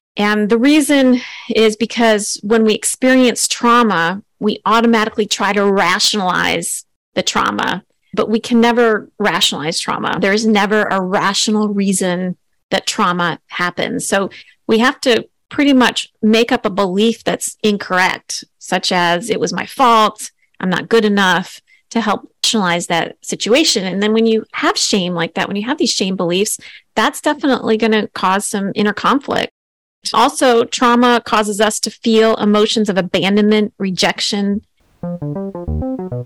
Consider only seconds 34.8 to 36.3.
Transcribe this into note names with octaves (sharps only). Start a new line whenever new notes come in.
F3
D3
G3
F3
D#2
C4
F#3
B2